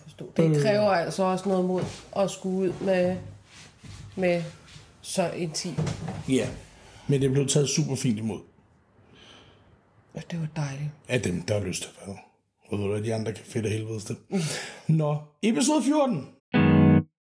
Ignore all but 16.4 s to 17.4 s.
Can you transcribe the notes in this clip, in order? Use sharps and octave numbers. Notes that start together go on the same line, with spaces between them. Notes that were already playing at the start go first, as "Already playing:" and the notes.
F#2 D#3 G#3 B3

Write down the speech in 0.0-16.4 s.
forstå. Det kræver altså også noget mod at skulle ud med, med så intim. Ja, men det blev taget super fint imod Og det var dejligt. af dem, der har lyst til at være. Og ved du de andre kan fedt af helvedes det. Nå, episode 14.